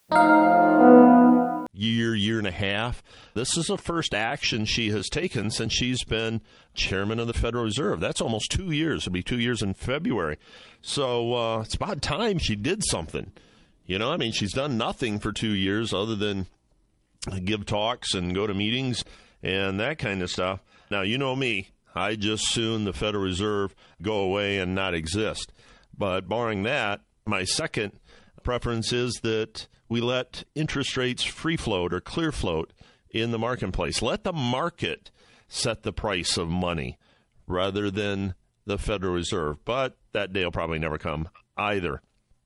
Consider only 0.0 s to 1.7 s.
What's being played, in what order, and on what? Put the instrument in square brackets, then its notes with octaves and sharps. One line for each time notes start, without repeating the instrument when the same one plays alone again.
[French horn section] A2 F3 [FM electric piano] D#4 F5
[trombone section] B3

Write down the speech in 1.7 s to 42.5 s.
year, year and a half. This is the first action she has taken since she's been chairman of the Federal Reserve. That's almost two years. It'll be two years in February. So uh, it's about time she did something. You know, I mean, she's done nothing for two years other than give talks and go to meetings and that kind of stuff. Now, you know me. I just soon the Federal Reserve go away and not exist. But barring that, my second preference is that we let interest rates free float or clear float in the marketplace. Let the market set the price of money rather than the Federal Reserve. But that day will probably never come either.